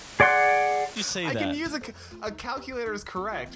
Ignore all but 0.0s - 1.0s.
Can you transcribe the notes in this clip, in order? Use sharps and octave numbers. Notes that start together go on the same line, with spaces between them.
G#4 D5 F#5 C6 F#6